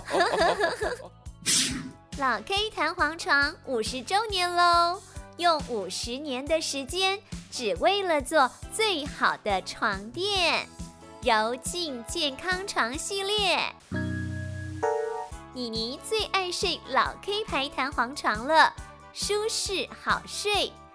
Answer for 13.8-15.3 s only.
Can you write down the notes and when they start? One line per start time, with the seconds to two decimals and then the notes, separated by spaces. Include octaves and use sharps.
13.92 F#2 B2 D#4 G#6
14.83 A4 A#4 D5 F#5 G#5 A#5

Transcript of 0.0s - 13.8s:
老 K 弹簧床五十周年喽，用五十年的时间。只为了做最好的床垫，柔静健康床系列，